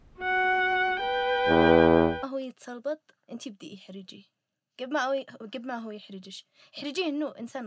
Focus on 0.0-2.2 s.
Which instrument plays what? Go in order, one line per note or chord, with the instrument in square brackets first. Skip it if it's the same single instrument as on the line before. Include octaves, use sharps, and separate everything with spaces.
[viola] F#4 F#5
B4 G5
[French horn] E2